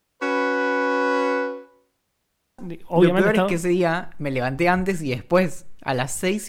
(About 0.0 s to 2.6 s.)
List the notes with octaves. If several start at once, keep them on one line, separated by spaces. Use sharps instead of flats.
C#4 F#4 B4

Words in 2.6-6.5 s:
Obviamente. lo peor estaba- es que ese día me levanté antes y después a las 6